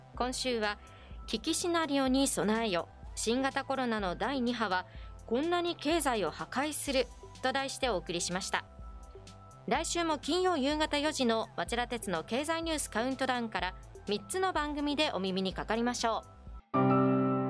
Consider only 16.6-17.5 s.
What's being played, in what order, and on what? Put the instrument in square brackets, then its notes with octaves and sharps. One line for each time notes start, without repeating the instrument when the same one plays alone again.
[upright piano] C3 G3 C4 D6
E6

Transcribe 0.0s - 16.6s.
今週は危機シナリオに備えよ。新型コロナの第2波は こんなに経済を破壊すると題してお送りしました。来週も金曜夕方4時の町田鉄の経済ニュースカウントダウンから 3つの番組でお耳にかかりましょ